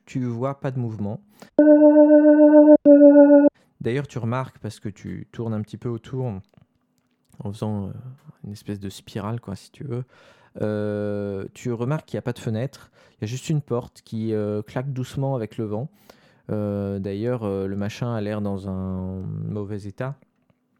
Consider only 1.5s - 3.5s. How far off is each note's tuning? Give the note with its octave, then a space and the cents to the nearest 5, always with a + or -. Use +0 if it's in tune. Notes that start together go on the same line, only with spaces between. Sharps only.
D4 +35
D4 -35